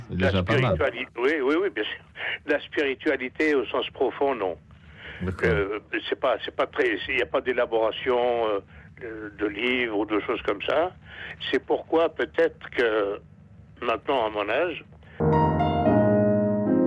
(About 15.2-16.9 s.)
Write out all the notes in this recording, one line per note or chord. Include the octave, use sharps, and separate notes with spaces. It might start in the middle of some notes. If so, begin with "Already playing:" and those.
Already playing: F1 D#2 D#3
A#5
F5
A#1 G#2 G#3 D#5
F3 C4 D#4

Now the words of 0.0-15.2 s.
C'est déjà pas mal. Oui, oui, oui, bien sûr. La spiritualité au sens profond, non. Euh, c'est pas, c'est pas très, il n'y a pas d'élaboration euh, de livres ou de choses comme ça. C'est pourquoi peut-être que maintenant, à mon âge,